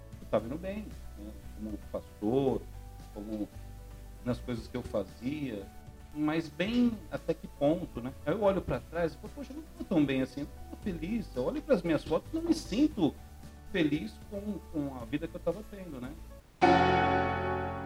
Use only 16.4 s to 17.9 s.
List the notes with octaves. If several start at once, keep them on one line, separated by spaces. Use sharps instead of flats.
F1 C#4 F#4 F#5